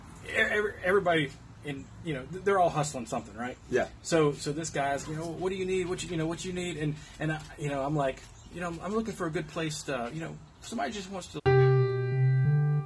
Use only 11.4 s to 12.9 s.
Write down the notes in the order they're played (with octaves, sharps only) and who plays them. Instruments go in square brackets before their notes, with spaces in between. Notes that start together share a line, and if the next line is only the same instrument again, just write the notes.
[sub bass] C3 [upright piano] G4
[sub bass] B2
C3
D3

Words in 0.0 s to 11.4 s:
every, everybody and you know they're all hustling something, right? Yeah. So so this guy's you know what do you need? What you you know what you need? And and I, you know I'm like you know I'm looking for a good place to you know somebody just wants to